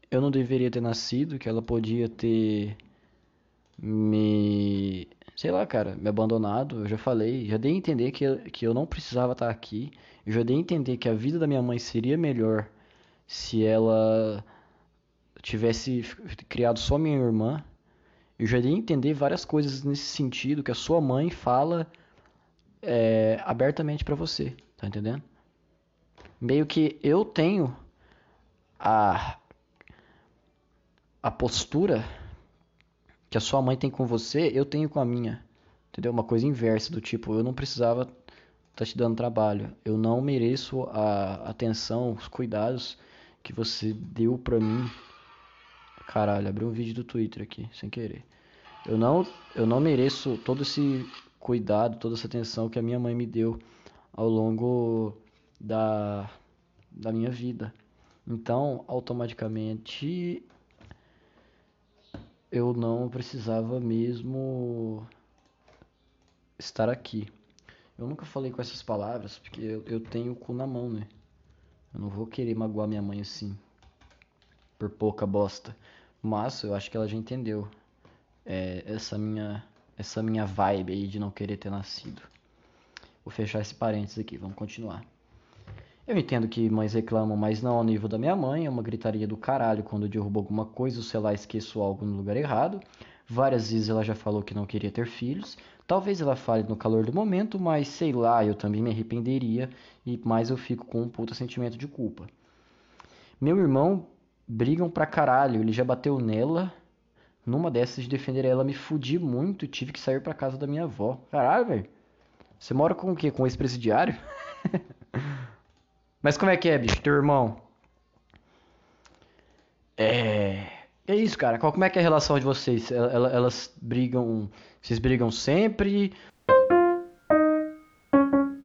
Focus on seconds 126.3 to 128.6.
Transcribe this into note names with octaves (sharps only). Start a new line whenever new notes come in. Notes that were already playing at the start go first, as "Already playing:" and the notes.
C5
F4
D#4
C#4
C#4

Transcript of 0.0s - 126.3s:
eu não deveria ter nascido, que ela podia ter me, sei lá, cara, me abandonado. Eu já falei, já dei a entender que, que eu não precisava estar aqui. Eu já dei a entender que a vida da minha mãe seria melhor se ela tivesse criado só minha irmã. Eu já dei a entender várias coisas nesse sentido que a sua mãe fala é, abertamente para você, tá entendendo? Meio que eu tenho a a postura que a sua mãe tem com você, eu tenho com a minha. Entendeu? Uma coisa inversa, do tipo, eu não precisava estar tá te dando trabalho. Eu não mereço a atenção, os cuidados que você deu pra mim. Caralho, abri um vídeo do Twitter aqui, sem querer. Eu não, eu não mereço todo esse cuidado, toda essa atenção que a minha mãe me deu ao longo da, da minha vida. Então, automaticamente eu não precisava mesmo estar aqui. Eu nunca falei com essas palavras porque eu, eu tenho o cu na mão, né? Eu não vou querer magoar minha mãe assim. Por pouca bosta. Mas eu acho que ela já entendeu é, essa minha essa minha vibe aí de não querer ter nascido. Vou fechar esse parênteses aqui, vamos continuar. Eu entendo que mães reclamam, mas não ao nível da minha mãe. É uma gritaria do caralho quando eu derrubo alguma coisa ou sei lá, esqueço algo no lugar errado. Várias vezes ela já falou que não queria ter filhos. Talvez ela fale no calor do momento, mas sei lá, eu também me arrependeria e mais eu fico com um puta sentimento de culpa. Meu irmão brigam pra caralho. Ele já bateu nela. Numa dessas de defender ela, me fudi muito. Tive que sair pra casa da minha avó. Caralho, velho. Você mora com o quê? Com o ex-presidiário? Mas como é que é, bicho? Teu irmão? É. É isso, cara. Qual, como é que é a relação de vocês? Elas, elas brigam. Vocês brigam sempre?